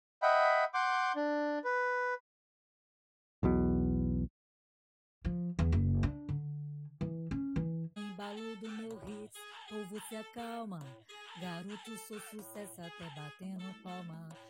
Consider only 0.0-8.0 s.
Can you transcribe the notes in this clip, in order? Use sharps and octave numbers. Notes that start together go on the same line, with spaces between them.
D#5 E5 F#5 G5 B5
F#5 C6 D6 G6
D4
B4
B1 E2 B2
F3
E2
F#1
D4
D3
E3
C#4
E3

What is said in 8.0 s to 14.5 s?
embalo do meu hits, povo se acalma. Garoto, sou sucesso até batendo palma.